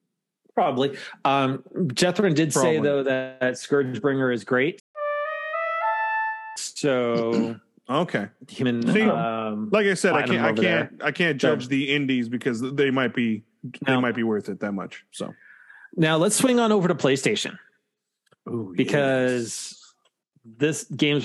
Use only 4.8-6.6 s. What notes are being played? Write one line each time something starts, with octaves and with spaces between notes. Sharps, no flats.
D5
D#5
E5
A5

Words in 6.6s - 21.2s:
So Okay. human. See, um, Like I said, I can't I can't I can't So- judge the indies because they might be they Now- might be worth it that much. So now let's swing on over to PlayStation Ooh, because this games